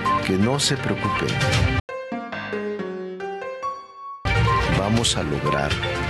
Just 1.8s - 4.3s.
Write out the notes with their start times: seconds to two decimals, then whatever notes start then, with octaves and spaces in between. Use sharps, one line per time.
1.89 C5
2.12 A#3
2.32 G#1
2.53 G#3
2.79 F#3
3.20 G4
3.42 C5
3.63 C#6